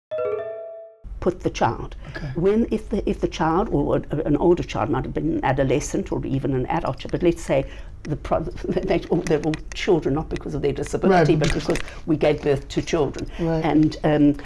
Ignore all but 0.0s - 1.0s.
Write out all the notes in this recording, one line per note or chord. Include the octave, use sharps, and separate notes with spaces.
D#5
B4
G#4
A4
E5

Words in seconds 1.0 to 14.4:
put the child. Okay. When if the if the child or an older child might have been an adolescent or even an adult, but let's say the pro- they, they're all children, not because of their disability, Right. but because we gave birth to children. Right. And um,